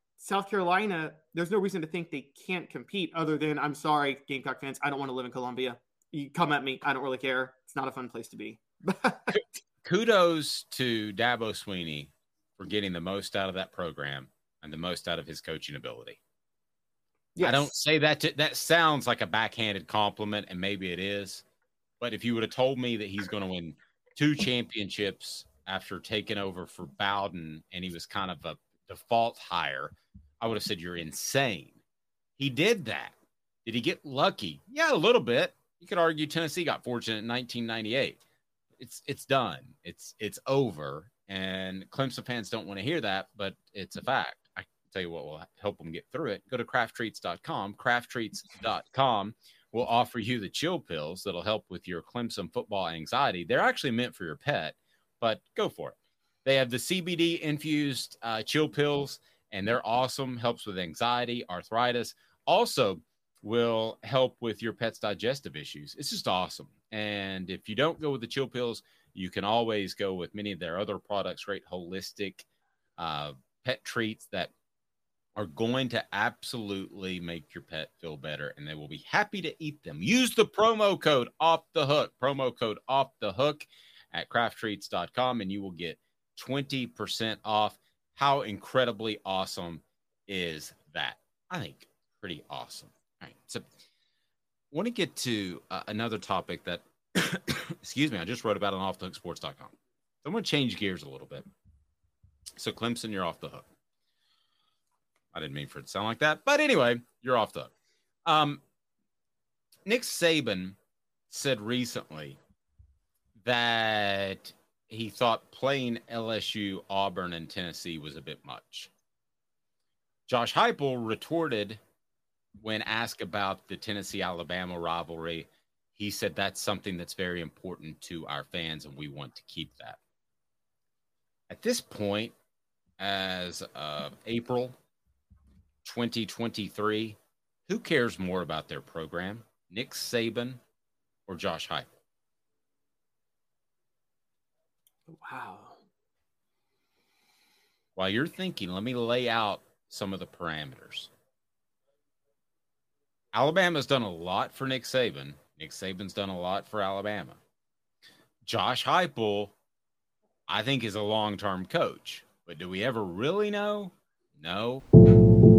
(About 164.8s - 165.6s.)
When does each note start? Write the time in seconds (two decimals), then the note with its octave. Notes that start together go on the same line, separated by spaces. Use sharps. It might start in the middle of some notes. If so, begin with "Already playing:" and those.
164.93 B1 A2 F3 A3
165.42 A2 F3 A3